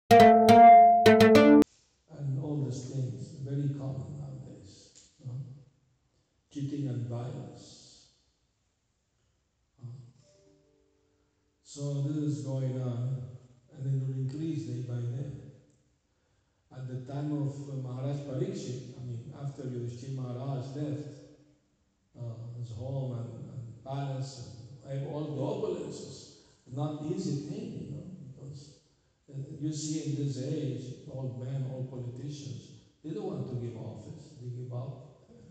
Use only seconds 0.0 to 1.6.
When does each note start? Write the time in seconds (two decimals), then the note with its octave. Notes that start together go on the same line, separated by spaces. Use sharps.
0.11 A#3
0.20 A3
0.49 A#3
1.06 A3
1.20 A3
1.35 D4